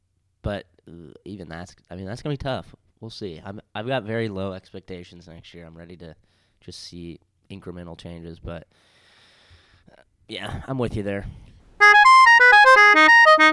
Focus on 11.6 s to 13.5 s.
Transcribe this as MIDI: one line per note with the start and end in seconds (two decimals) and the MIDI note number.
11.81 11.94 68
11.94 12.05 80
12.05 12.22 84
12.26 12.39 82
12.40 12.51 71
12.52 12.64 80
12.65 12.73 72
12.76 12.91 68
12.95 13.03 63
13.08 13.22 82
13.26 13.34 75
13.39 13.48 63